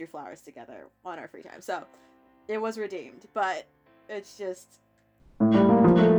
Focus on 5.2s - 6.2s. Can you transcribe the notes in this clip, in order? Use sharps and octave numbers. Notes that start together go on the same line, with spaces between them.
A2
G3
A#3
F3
A3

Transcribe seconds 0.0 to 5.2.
flowers together on our free time. So it was redeemed, but it's just